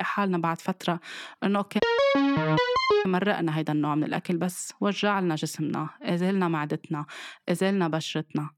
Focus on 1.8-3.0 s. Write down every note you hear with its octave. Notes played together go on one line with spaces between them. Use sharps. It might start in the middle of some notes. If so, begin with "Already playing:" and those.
A#4
C#5
C#4
D#3
B4
C6
G#4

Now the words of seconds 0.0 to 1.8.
حالنا بعد فترة إنه أوكي